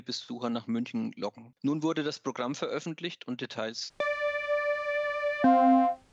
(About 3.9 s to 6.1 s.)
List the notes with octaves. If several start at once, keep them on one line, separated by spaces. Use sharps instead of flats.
D5
C4 F5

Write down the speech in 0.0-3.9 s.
Besucher nach München locken. Nun wurde das Programm veröffentlicht und Details